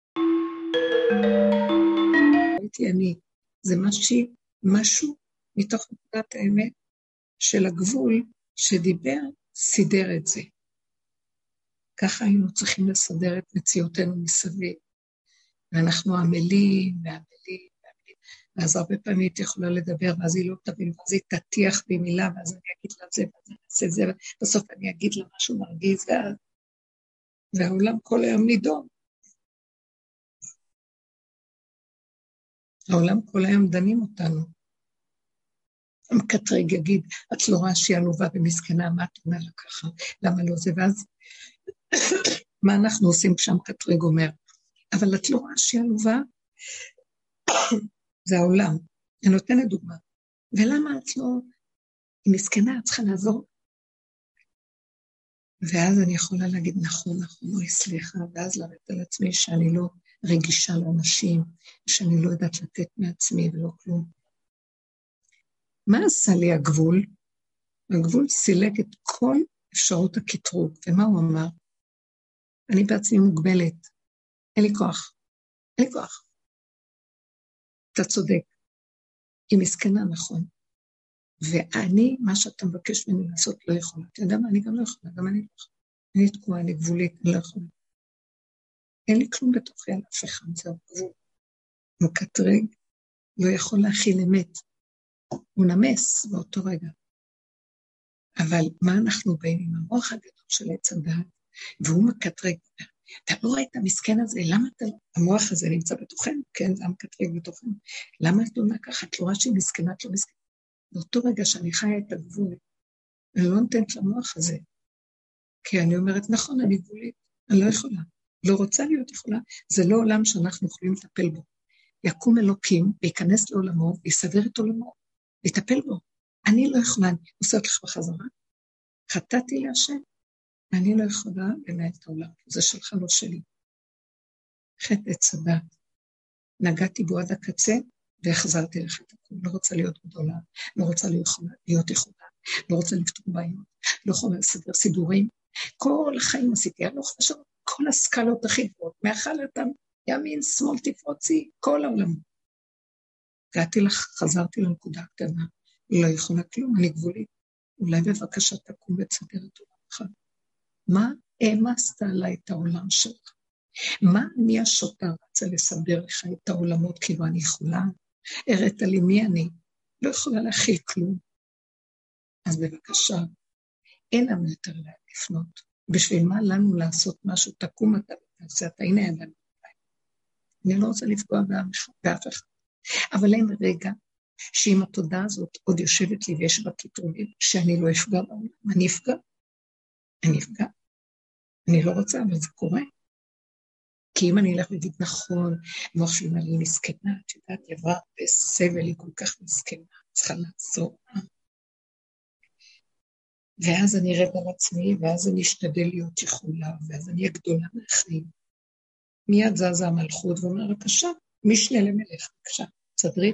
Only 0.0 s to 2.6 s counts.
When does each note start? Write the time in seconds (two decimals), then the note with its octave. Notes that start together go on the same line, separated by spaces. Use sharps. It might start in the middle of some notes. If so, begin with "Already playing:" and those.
0.16 E4
0.74 B4
0.92 A#4
1.10 G#3
1.23 D5
1.52 A#5
1.69 E4
1.97 E4
2.14 D4
2.33 F5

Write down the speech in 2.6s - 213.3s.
הייתי אני, זה משהו, משהו מתוך נקודת האמת של הגבול שדיבר, סידר את זה. ככה היינו צריכים לסדר את מציאותנו מסביב. ואנחנו עמלים ועמלים, ואז הרבה פעמים הייתי יכולה לדבר, ואז היא לא תבין, ואז היא תטיח בי מילה, ואז אני אגיד לה זה, ואז אני אעשה את זה, ובסוף אני אגיד לה משהו מרגיז, ואז... והעולם כל היום נידון. העולם כל היום דנים אותנו. המקטרג יגיד, את לא רואה שהיא עלובה ומסכנה, מה את אומר לה ככה? למה לא זה? ואז מה אנחנו עושים כשהמקטרג אומר? אבל את לא רואה שהיא עלובה? זה העולם. אני נותנת דוגמה. ולמה את לא... היא מסכנה, את צריכה לעזור. ואז אני יכולה להגיד, נכון, נכון, אוי, סליחה, ואז לרדת על עצמי שאני לא רגישה לאנשים, שאני לא יודעת לתת מעצמי ולא כלום. מה עשה לי הגבול? הגבול סילק את כל אפשרות הקטרוג, ומה הוא אמר? אני בעצמי מוגבלת, אין לי כוח, אין לי כוח. אתה צודק, היא מסכנה, נכון. ואני, מה שאתה מבקש ממני לעשות, לא יכולה. אתה יודע מה, אני גם לא יכולה, גם אני לא יכולה. אני תקועה, אני גבולית, אני לא יכולה. אין לי כלום בתוכי על אף אחד, זהו גבול. מקטרג, לא יכול להכיל אמת. הוא נמס באותו רגע. אבל מה אנחנו באים עם המוח הגדול של עץ הדת, והוא מקטרג. אתה לא רואה את המסכן הזה, למה אתה... המוח הזה נמצא בתוכנו, כן, זה המקטרג בתוכנו. למה את לא ככה? את לא רואה שהיא מסכנה, את לא מסכנה. באותו רגע שאני חיה את הגבול, אני לא נותנת למוח הזה. כי אני אומרת, נכון, אני גבולית, אני לא יכולה. לא רוצה להיות יכולה, זה לא עולם שאנחנו יכולים לטפל בו. יקום אלוקים, וייכנס לעולמו, ויסדר את עולמו, ויטפל בו. אני לא יכולה, אני עושה אותך בחזרה. חטאתי להשם, ואני לא יכולה לנהל את העולם, זה שלך, לא שלי. חטא עץ הדת. נגעתי בו עד הקצה, והחזרתי לך את הכול. לא רוצה להיות גדולה, לא רוצה להיות יכולה, לא רוצה לפתור בעיות, לא יכולה לסדר סידורים. כל החיים עשיתי, אני לא חושב כל הסקלות הכי גבוהות, מאכל אדם, ימין, שמאל, תפרוצי, כל העולמות. הגעתי לך, חזרתי לנקודה הקטנה, לא יכולה כלום, אני גבולית. אולי בבקשה תקום ותסדר את עולמך. מה העמסת עליי את העולם שלך? מה אני השוטה רצה לסדר לך את העולמות כאילו אני יכולה? הראת לי מי אני, לא יכולה להכיל כלום. אז בבקשה, אין לנו יותר לאן לפנות. בשביל מה לנו לעשות משהו? תקום אתה ותעשה אתה, הנה אין לנו. אני לא רוצה לפגוע באף אחד. אבל אין רגע שאם התודעה הזאת עוד יושבת לי ויש בה קיטונים, שאני לא אפגע בעולם, אני אפגע. אני אפגע. אני לא רוצה, אבל זה קורה. כי אם אני אלך ואגיד נכון, מוח שלי אומר מסכנה, את יודעת, היא עברה בסבל, היא כל כך מסכנה, צריכה לעזור. ואז אני ארד על עצמי, ואז אני אשתדל להיות יכולה, ואז אני אהיה גדולה מהחיים. מיד זזה המלכות ואומר, בבקשה, משנה למלך, בבקשה, תסדרי